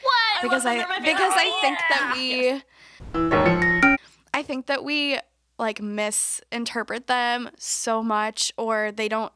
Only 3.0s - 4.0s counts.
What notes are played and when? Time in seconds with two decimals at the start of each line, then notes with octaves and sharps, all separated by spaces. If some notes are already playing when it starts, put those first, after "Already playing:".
3.14 E3 E6
3.31 E1 D#2 C#5
3.46 F3 C#7
3.62 A#6
3.83 C#4 G5 F6 D7